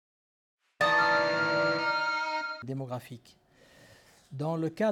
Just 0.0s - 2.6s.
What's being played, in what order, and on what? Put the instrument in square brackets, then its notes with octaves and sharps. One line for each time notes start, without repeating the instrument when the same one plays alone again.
[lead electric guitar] D#3 E3 [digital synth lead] D5 [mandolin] A5 [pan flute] D#6
[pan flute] F6
[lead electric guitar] D#4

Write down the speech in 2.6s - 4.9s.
démographique. Dans le cas